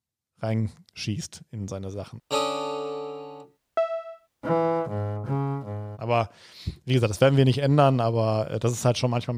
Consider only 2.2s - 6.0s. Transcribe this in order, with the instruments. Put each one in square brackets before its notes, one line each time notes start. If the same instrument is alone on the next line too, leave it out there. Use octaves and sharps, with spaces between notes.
[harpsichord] D3 C#4 A4 D#6
[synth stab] E5
[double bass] E3
G#2
C#3
G#2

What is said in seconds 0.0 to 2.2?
reinschießt in seine Sachen.